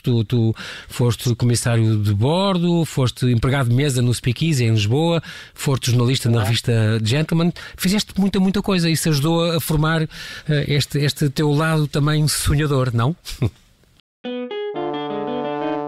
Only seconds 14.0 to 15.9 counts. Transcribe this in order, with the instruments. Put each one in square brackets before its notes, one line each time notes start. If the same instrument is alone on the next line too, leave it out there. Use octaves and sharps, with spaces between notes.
[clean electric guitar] B3
G#4
[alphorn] D3 [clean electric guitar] F4
[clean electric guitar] D4
G#3
B3
D4
D#4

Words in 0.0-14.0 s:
Tu, tu foste comissário de bordo, foste empregado de mesa no Speakeasy em Lisboa, foste jornalista na revista Gentleman, fizeste muita, muita coisa. Isso ajudou a formar eh, este, este teu lado também sonhador, não?